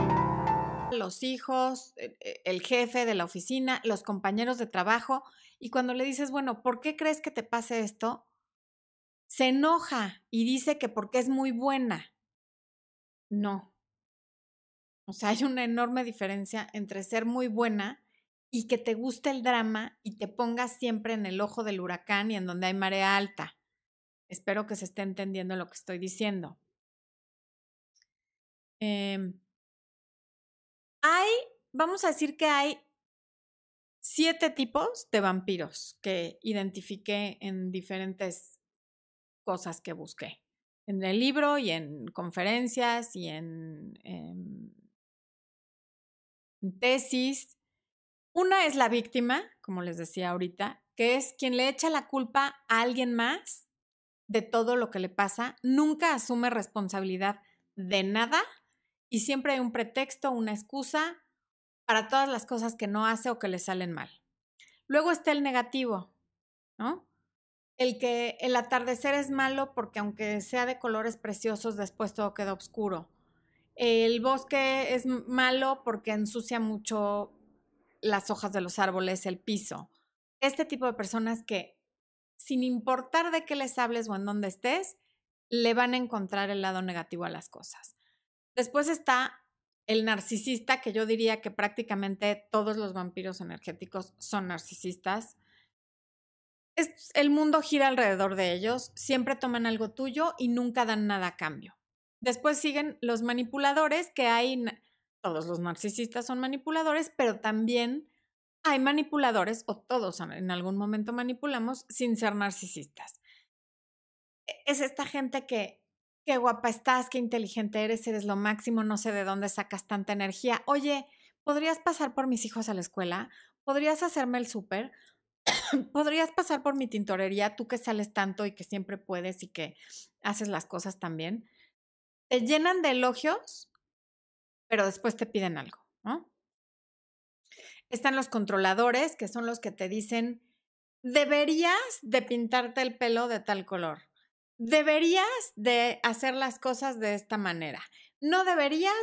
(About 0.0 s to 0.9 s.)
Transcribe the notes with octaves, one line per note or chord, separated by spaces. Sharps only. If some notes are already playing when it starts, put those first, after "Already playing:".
Already playing: D2 C3 E3 G3 A5
A#5
B5
A5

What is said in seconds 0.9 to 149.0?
los hijos, e, e, el jefe de la oficina, los compañeros de trabajo. Y cuando le dices, bueno, ¿por qué crees que te pase esto? Se enoja y dice que porque es muy buena. No, o sea, hay una enorme diferencia entre ser muy buena y que te guste el drama y te pongas siempre en el ojo del huracán y en donde hay marea alta. Espero que se esté entendiendo lo que estoy diciendo. Em, hay, vamos a decir que hay siete tipos de vampiros que identifiqué en diferentes cosas que busqué. En el libro y en conferencias y en tesis. Una es la víctima, como les decía ahorita, que es quien le echa la culpa a alguien más de todo lo que le pasa, nunca asume responsabilidad de nada y siempre hay un pretexto, una excusa para todas las cosas que no hace o que le salen mal. Luego está el negativo, ¿no? El que el atardecer es malo porque aunque sea de colores preciosos, después todo queda oscuro el bosque es malo porque ensucia mucho las hojas de los árboles, el piso. Este tipo de personas que, sin importar de qué les hables o en dónde estés, le van a encontrar el lado negativo a las cosas. Después está el narcisista, que yo diría que prácticamente todos los vampiros energéticos son narcisistas. el mundo gira alrededor de ellos, siempre toman algo tuyo y nunca dan nada a cambio. Después siguen los manipuladores, que hay, todos los narcisistas son manipuladores, pero también hay manipuladores, o todos en algún momento manipulamos, sin ser narcisistas. E, es esta gente que, qué guapa estás, qué inteligente eres, eres lo máximo, no sé de dónde sacas tanta energía. Oye, ¿podrías pasar por mis hijos a la escuela? ¿Podrías hacerme el súper? ¿Podrías pasar por mi tintorería, tú que sales tanto y que siempre puedes y que haces las cosas también? te llenan de elogios, pero después te piden algo, ¿no? Están los controladores, que son los que te dicen, deberías de pintarte el pelo de tal color, deberías de hacer las cosas de esta manera, no deberías